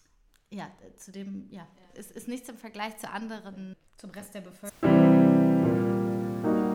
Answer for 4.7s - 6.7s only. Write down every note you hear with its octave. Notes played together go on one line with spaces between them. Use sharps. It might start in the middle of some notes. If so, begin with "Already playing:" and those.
C3 E3 G3 C4 E4
A#2 G3 A#3
G3 A#3 D#4 F#4